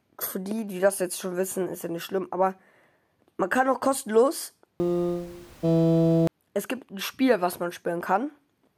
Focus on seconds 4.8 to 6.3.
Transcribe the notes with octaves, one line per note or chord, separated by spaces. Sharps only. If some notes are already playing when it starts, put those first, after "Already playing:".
Already playing: F3
E3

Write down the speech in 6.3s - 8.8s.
Es gibt ein Spiel, was man spielen kann.